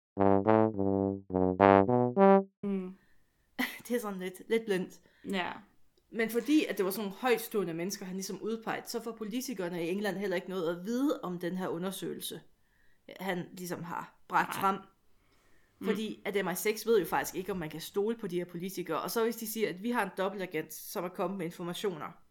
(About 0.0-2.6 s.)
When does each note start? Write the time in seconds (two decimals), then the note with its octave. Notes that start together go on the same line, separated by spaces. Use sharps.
0.17 G2
0.45 A2
0.74 G2
1.31 F#2
1.60 G2
1.88 B2
2.17 G3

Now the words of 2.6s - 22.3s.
Mm. det er sådan lidt, lidt blindt. Ja. Men fordi, at det var sådan nogle højtstående mennesker, han ligesom udpeget, så får politikerne i England heller ikke noget at vide om den her undersøgelse, han ligesom har bragt Nej. frem. Fordi at MI6 ved jo faktisk ikke, om man kan stole på de her politikere. Og så hvis de siger, at vi har en dobbeltagent, som er kommet med informationer,